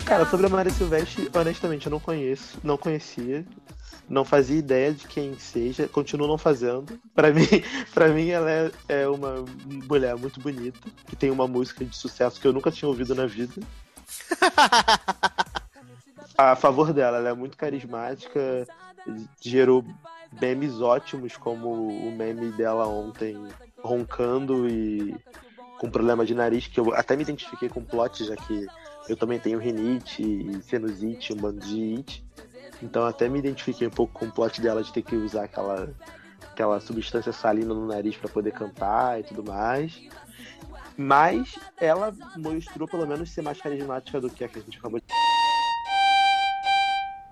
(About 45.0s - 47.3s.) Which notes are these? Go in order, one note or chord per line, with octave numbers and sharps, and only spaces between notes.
A#5
G5
G5